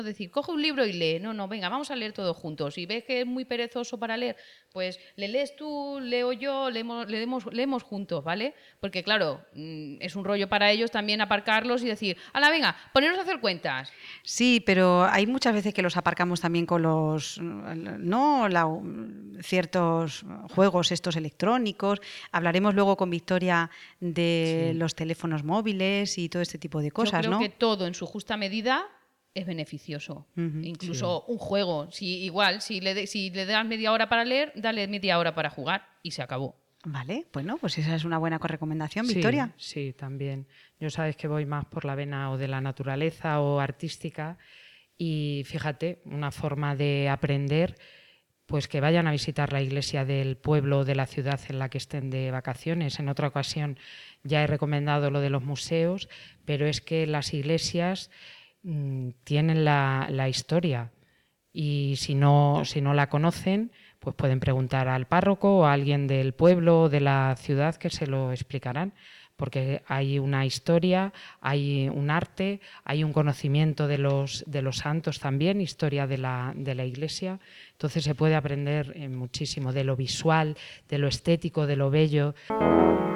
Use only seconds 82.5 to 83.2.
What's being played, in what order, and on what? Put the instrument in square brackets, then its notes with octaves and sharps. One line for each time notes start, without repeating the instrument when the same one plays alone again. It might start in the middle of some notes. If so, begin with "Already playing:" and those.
Already playing: [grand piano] A3 C#4
[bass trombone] E2 [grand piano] G#3
[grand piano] E3
F#3